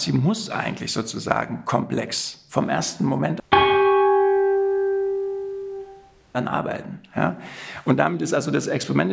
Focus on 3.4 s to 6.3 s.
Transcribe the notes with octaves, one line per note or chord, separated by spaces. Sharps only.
G4 G#5 C#6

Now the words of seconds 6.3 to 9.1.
an arbeiten. Ja? Und damit ist also das Experiment